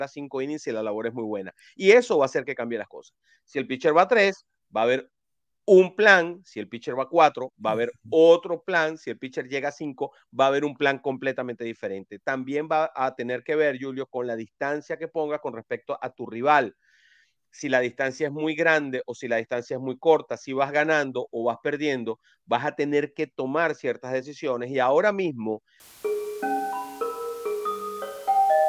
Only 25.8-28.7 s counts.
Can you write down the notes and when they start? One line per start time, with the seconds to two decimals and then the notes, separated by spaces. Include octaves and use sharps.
26.04 G#4
26.43 C#4
26.73 B5
27.01 A#4
27.45 G#4
27.65 D#6
28.02 C#5
28.28 G5
28.50 D#5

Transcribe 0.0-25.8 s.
a cinco innings si la labor es muy buena. Y eso va a hacer que cambie las cosas. Si el pitcher va a tres, va a haber un plan, si el pitcher va a cuatro, va a haber otro plan, si el pitcher llega a cinco, va a haber un plan completamente diferente. También va a tener que ver, Julio, con la distancia que ponga con respecto a tu rival. Si la distancia es muy grande o si la distancia es muy corta, si vas ganando o vas perdiendo, vas a tener que tomar ciertas decisiones y ahora mismo